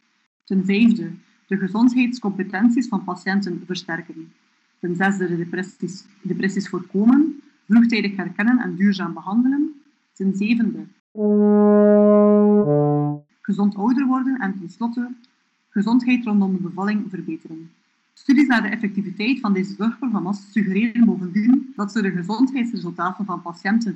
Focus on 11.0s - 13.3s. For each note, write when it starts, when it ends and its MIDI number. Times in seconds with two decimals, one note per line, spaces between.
11.19 12.62 56
12.64 13.10 50